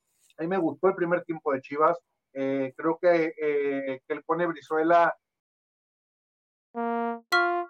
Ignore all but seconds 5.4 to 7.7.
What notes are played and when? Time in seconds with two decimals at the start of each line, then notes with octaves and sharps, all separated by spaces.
6.76 A#3
7.32 F4 C#6 F6 B6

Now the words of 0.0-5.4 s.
a mí me gustó el primer tiempo de Chivas. Eh, creo que, eh, que el Pone Brizuela